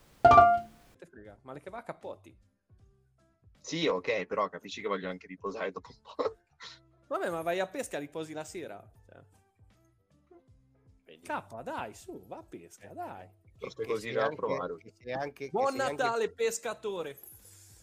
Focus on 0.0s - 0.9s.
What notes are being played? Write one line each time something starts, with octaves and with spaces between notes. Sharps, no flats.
F5
D6
F5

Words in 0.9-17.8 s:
te frega. Male che va a cappotti. Sì, ok, però capisci che voglio anche riposare dopo un po'. Vabbè, ma vai a pesca, riposi la sera. Cioè. K, dai, su, va a pesca, dai. Sto così da provare. che sei anche, che Buon sei anche- Natale, pescatore.